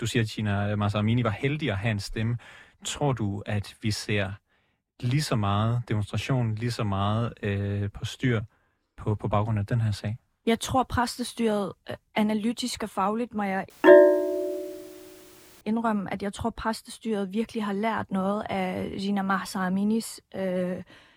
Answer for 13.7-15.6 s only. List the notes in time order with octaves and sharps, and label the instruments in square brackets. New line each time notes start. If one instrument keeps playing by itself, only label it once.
[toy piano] D#4 E4 F#4 D5 E5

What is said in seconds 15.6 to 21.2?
indrømme, at jeg tror, præstestyret virkelig har lært noget af Gina Mahsa Aminis øh,